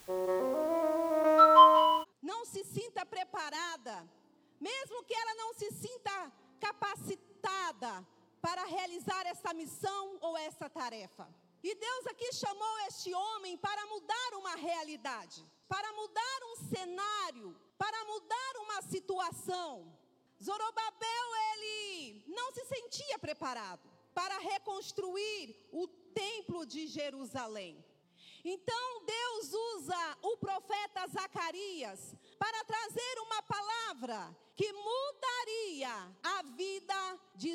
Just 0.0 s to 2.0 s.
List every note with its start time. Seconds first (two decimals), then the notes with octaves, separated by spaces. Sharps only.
0.09 F#3
0.27 F#3
0.41 C4
0.55 D#4
0.68 E4
0.82 D#4
0.96 E4
1.10 D#4
1.24 D#4
1.38 E6
1.56 C6
1.74 B5